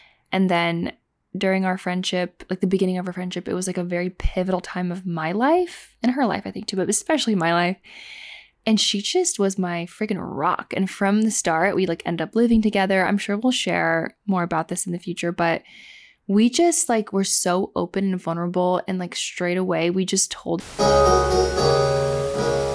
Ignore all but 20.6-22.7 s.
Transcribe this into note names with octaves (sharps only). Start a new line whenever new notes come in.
C#2 C#3 G#3 D#4 G#4 C#5
F#4 A#4
F#4 A#4
D#2 C#3 A#3 G#4 C#5
C#2 C#3 A#3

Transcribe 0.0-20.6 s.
and then during our friendship, like the beginning of our friendship, it was like a very pivotal time of my life and her life, I think too, but especially my life. And she just was my freaking rock. And from the start, we like end up living together. I'm sure we'll share more about this in the future, but we just like were so open and vulnerable and like straight away we just told